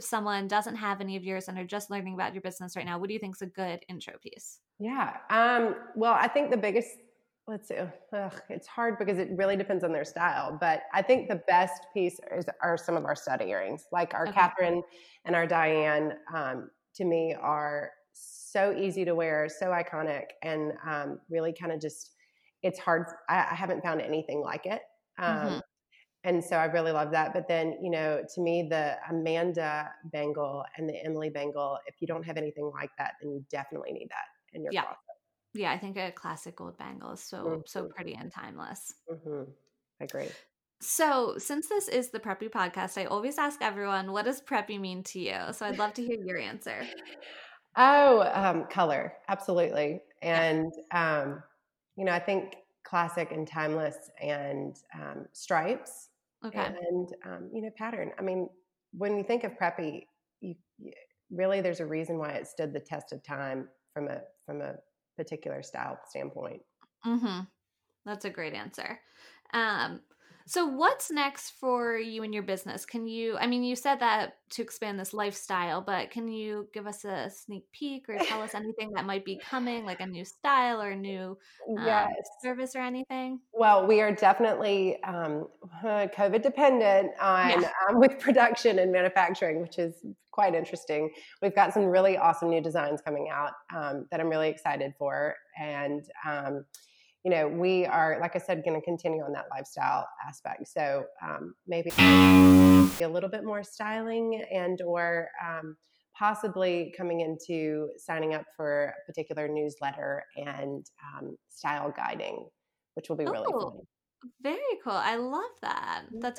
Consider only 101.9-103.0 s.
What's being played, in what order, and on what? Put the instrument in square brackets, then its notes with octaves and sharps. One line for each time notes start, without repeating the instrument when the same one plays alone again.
[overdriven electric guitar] F#2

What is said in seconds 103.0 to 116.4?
a little bit more styling and or um, possibly coming into signing up for a particular newsletter and um, style guiding, which will be really oh, fun. Very cool. I love that. That's